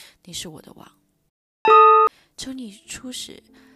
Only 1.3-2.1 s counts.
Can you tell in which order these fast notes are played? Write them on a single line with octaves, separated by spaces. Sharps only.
A5 A4 D#6